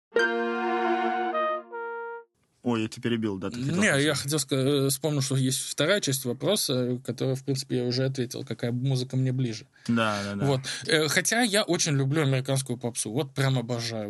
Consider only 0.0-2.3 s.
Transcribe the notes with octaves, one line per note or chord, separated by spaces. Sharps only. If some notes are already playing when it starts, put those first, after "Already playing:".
A#3 F4 A#4 G6
F#5
D#5
A#4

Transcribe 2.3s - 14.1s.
Ой, я тебя перебил, да? Не, я хотел сказать, э, вспомнил, что есть вторая часть вопроса, которая, в принципе, я уже ответил, какая музыка мне ближе. Да, да, да. Вот. Э, хотя я очень люблю американскую попсу, вот прям обожаю.